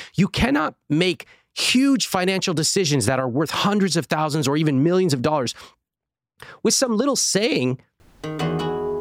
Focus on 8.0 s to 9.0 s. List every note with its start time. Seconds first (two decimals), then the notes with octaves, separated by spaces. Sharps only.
8.24 D#3
8.39 E2 D#3 F#4 D#5 C6
8.59 E4 F#4 G#4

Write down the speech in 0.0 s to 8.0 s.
You cannot make huge financial decisions that are worth hundreds of thousands or even millions of dollars with some little saying